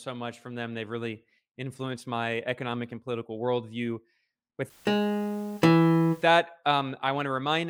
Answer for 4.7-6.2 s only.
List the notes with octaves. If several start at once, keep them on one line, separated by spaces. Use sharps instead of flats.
G#3
E3